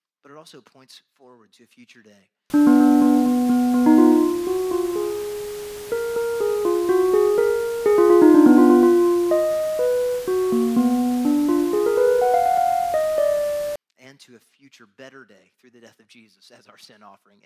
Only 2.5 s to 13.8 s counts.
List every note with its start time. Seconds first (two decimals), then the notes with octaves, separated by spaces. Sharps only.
2.54 D4
2.67 B3
2.81 D4
3.02 B3
3.26 B3
3.50 B3
3.74 B3
3.86 D#4
3.98 F4
4.47 F#4
4.71 F4
4.96 G#4
5.92 A#4
6.16 A#4
6.40 G#4
6.65 F4
6.89 F#4
7.14 G#4
7.38 A#4
7.86 G#4
7.98 F4
8.10 F4
8.22 D#4
8.34 D4
8.46 B3
8.58 F4
8.70 F4
8.83 F4
9.31 D#5
9.79 B4
10.28 F#4
10.52 A#3
10.76 B3
11.25 D4
11.49 F4
11.73 G#4
11.86 A#4
11.97 B4
12.22 F#5
12.34 F5
12.46 F#5
12.57 F5
12.94 D#5
13.18 D5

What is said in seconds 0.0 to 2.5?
but it also points forward to a future day